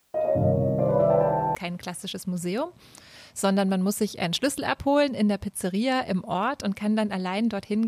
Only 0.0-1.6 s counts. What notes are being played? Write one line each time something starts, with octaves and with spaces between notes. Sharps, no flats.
D#5 F5
C#5 D#5
C2 C3 D#3
C5 D5
B4 C#5
D5 E5
G5 A5
G5 A5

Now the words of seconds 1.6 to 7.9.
kein klassisches Museum, sondern man muss sich einen Schlüssel abholen in der Pizzeria im Ort und kann dann allein dorthin